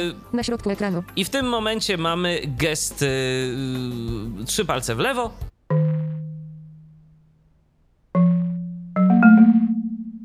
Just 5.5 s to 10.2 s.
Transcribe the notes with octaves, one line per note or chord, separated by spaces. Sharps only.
D#3
F3
F#3
A#3
A3
A#3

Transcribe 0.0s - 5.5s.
yy, Na środku ekranu. I w tym momencie mamy gest yy, trzy palce w lewo,